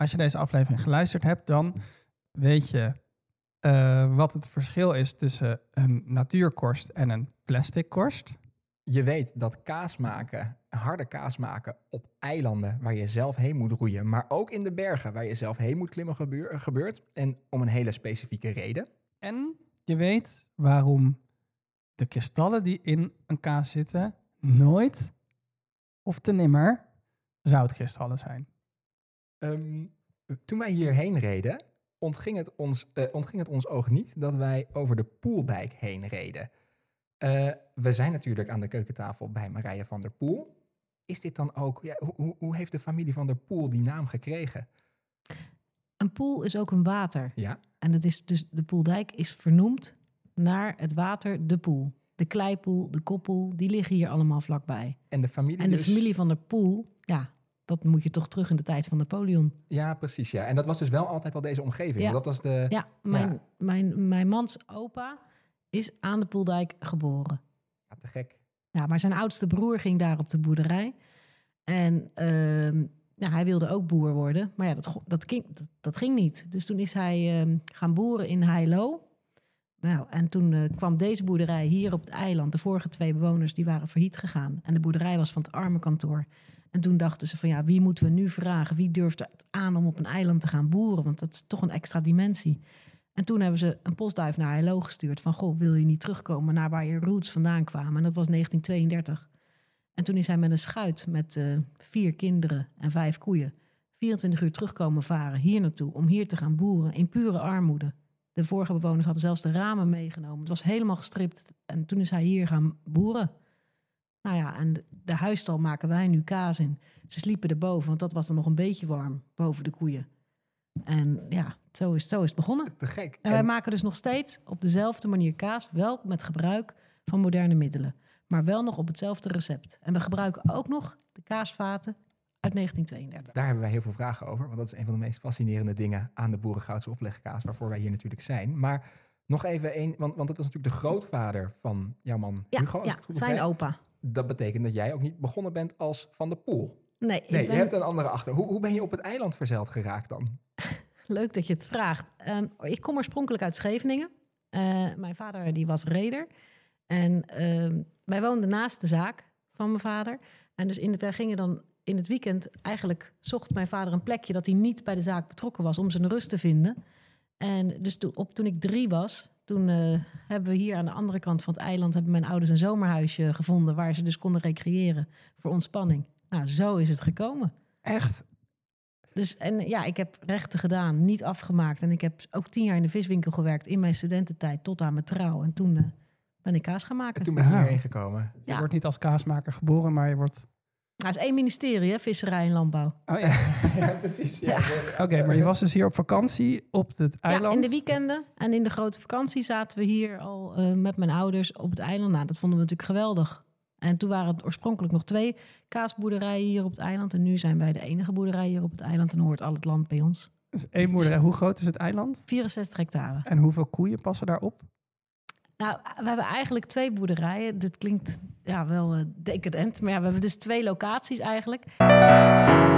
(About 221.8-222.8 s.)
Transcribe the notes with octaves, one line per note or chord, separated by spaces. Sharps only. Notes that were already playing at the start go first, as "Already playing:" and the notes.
Already playing: B1 B2 F#3 E5
D5
F#5
B1 B2 F#3 E5
F#2 C#3 E3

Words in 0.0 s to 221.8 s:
Als je deze aflevering geluisterd hebt, dan weet je uh, wat het verschil is tussen een natuurkorst en een plastic korst. Je weet dat kaas maken, harde kaas maken op eilanden waar je zelf heen moet roeien, maar ook in de bergen waar je zelf heen moet klimmen gebeur, gebeurt. En om een hele specifieke reden. En je weet waarom de kristallen die in een kaas zitten nooit of te nimmer zoutkristallen zijn. Um, toen wij hierheen reden, ontging het, ons, uh, ontging het ons oog niet dat wij over de Poeldijk heen reden. Uh, we zijn natuurlijk aan de keukentafel bij Marije van der Poel. Is dit dan ook, ja, hoe, hoe heeft de familie van der Poel die naam gekregen? Een poel is ook een water. Ja. En dat is dus, de Poeldijk is vernoemd naar het water De Poel. De Kleipoel, de Koppel, die liggen hier allemaal vlakbij. En de familie En de dus... familie van der Poel, ja, dat moet je toch terug in de tijd van Napoleon. Ja, precies. Ja. En dat was dus wel altijd al deze omgeving. Ja, dat was de, ja, mijn, ja. Mijn, mijn mans opa is aan de Poeldijk geboren. Ja, te gek. Ja, maar zijn oudste broer ging daar op de boerderij. En uh, nou, hij wilde ook boer worden. Maar ja, dat, dat, ging, dat, dat ging niet. Dus toen is hij uh, gaan boeren in Heilo. Nou, en toen uh, kwam deze boerderij hier op het eiland. De vorige twee bewoners die waren failliet gegaan. En de boerderij was van het armenkantoor. En toen dachten ze van ja, wie moeten we nu vragen? Wie durft het aan om op een eiland te gaan boeren? Want dat is toch een extra dimensie. En toen hebben ze een postduif naar Heilo gestuurd. Van goh, wil je niet terugkomen naar waar je roots vandaan kwamen? En dat was 1932. En toen is hij met een schuit met uh, vier kinderen en vijf koeien... 24 uur terugkomen varen hier naartoe om hier te gaan boeren in pure armoede. De vorige bewoners hadden zelfs de ramen meegenomen. Het was helemaal gestript. En toen is hij hier gaan boeren. Nou ja, en de, huisstal maken wij nu kaas in. Ze sliepen erboven, want dat was dan nog een beetje warm boven de koeien. En ja, zo is, zo is het begonnen. Te gek. En wij en... maken dus nog steeds op dezelfde manier kaas, wel met gebruik van moderne middelen. Maar wel nog op hetzelfde recept. En we gebruiken ook nog de kaasvaten uit 1932. Daar hebben wij heel veel vragen over, want dat is een van de meest fascinerende dingen aan de boerengoudse oplegkaas, waarvoor wij hier natuurlijk zijn. Maar nog even één, want, want dat was natuurlijk de grootvader van jouw man ja, Hugo. Als ja, ik het goed zijn opa. Dat betekent dat jij ook niet begonnen bent als Van de Poel. Nee, Nee, ik ben... je hebt een andere achter. Hoe, hoe ben je op het eiland verzeild geraakt dan? Leuk dat je het vraagt. Um, ik kom oorspronkelijk uit Scheveningen. Uh, mijn vader die was reder. En uh, wij woonden naast de zaak van mijn vader. En dus in het, wij gingen dan in het weekend... eigenlijk zocht mijn vader een plekje... dat hij niet bij de zaak betrokken was om zijn rust te vinden. En dus op, toen ik drie was... toen uh, hebben we hier aan de andere kant van het eiland... hebben mijn ouders een zomerhuisje gevonden... waar ze dus konden recreëren voor ontspanning. Nou, zo is het gekomen. Echt? Dus en ja, ik heb rechten gedaan, niet afgemaakt. En ik heb ook tien jaar in de viswinkel gewerkt in mijn studententijd tot aan mijn trouw. En toen eh, ben ik kaas gaan maken. En toen ben ik Ja. hierheen gekomen. Je Ja. wordt niet als kaasmaker geboren, maar je wordt... Nou, het is één ministerie, hè? visserij en landbouw. Oh ja. ja, precies. Ja. Oké, maar je was dus hier op vakantie op het eiland. Ja, in de weekenden en in de grote vakantie zaten we hier al eh, met mijn ouders op het eiland. Nou, dat vonden we natuurlijk geweldig. En toen waren het oorspronkelijk nog twee kaasboerderijen hier op het eiland. En nu zijn wij de enige boerderij hier op het eiland. En dan hoort al het land bij ons. Dus één boerderij. Hoe groot is het eiland? 64 hectare. En hoeveel koeien passen daarop? Nou, we hebben eigenlijk twee boerderijen. Dit klinkt ja, wel eh, decadent, maar ja, we hebben dus twee locaties eigenlijk.